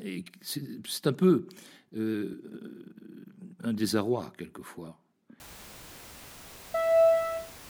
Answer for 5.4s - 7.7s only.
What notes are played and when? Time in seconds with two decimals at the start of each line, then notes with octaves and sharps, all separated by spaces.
6.74 E5